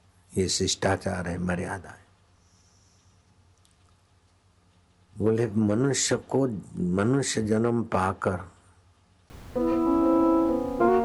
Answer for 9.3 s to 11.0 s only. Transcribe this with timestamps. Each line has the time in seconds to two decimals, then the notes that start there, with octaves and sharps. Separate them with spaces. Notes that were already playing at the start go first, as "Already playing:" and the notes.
9.56 B3 E4
9.72 B3
9.86 C#4
10.03 C4
10.18 C4
10.49 B3
10.80 A#3 F4
10.89 F#4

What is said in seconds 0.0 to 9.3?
ये शिष्टाचार है, मर्यादा है। बोले, मनुष्य को, मनुष्य जन्म पाकर